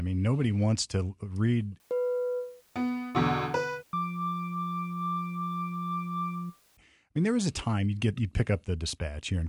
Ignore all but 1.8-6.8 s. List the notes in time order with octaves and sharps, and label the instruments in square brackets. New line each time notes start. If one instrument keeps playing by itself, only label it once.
[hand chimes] B4
[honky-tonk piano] B3
E2 B2 D3
B4
[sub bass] F3 [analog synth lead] D6